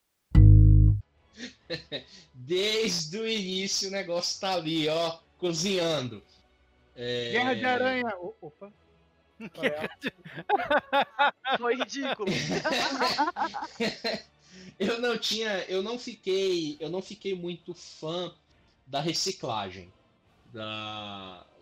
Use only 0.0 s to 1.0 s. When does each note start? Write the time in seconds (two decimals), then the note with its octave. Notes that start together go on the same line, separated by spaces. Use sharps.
0.35 G#1